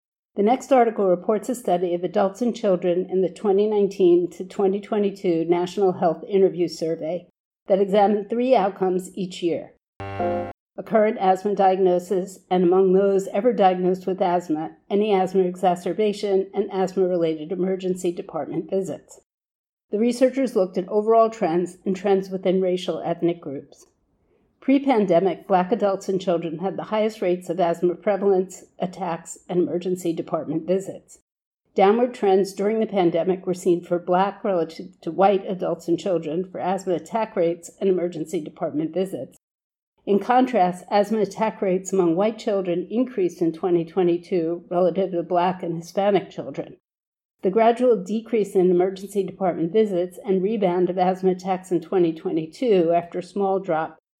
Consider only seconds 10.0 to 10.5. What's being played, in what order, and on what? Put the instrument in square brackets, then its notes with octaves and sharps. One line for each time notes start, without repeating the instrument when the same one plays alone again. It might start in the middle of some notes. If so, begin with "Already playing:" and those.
Already playing: [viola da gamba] G2
[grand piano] G#3 C4 F4 C5 F5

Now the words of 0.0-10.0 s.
The next article reports a study of adults and children in the 2019 to 2022 National Health Interview Survey that examined three outcomes each year